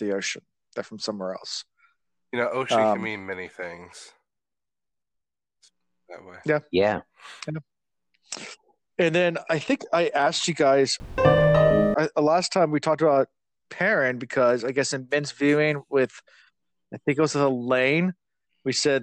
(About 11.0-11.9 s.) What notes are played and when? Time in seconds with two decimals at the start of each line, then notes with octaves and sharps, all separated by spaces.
11.18 C5
11.25 D#3 D5
11.54 D#5
11.70 G#3 D#4